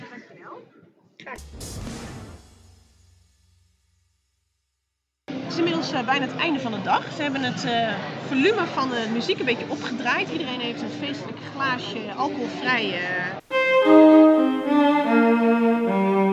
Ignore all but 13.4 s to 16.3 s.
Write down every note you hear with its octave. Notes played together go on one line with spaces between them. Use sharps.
C5
D#4 G#4
C4
D4
A#3
G3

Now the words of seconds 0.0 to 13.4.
Dankjewel. Graag. Het is inmiddels uh, bijna het einde van de dag. Ze hebben het uh, volume van de muziek een beetje opgedraaid. Iedereen heeft een feestelijk glaasje alcoholvrij